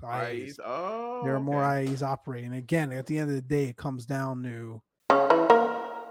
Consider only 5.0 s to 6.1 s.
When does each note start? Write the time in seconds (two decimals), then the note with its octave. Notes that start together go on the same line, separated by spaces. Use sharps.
5.10 C#3 C#4
5.30 E3 E4
5.50 A#3 A#4